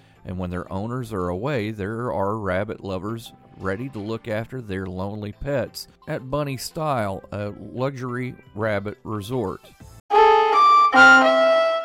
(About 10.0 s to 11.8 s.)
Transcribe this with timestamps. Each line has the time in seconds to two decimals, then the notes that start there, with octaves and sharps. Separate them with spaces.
10.11 G#4 A4
10.54 D6
10.93 C4 F6
11.23 E5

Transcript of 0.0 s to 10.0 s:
And when their owners are away, there are rabbit lovers ready to look after their lonely pets at Bunny Style, a luxury rabbit resort.